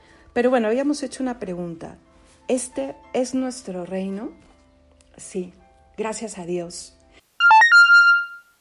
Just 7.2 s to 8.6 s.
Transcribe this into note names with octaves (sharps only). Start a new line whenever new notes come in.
F6
A5
A#6
F6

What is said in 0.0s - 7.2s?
Pero bueno, habíamos hecho una pregunta. ¿Este es nuestro reino? Sí, gracias a Dios.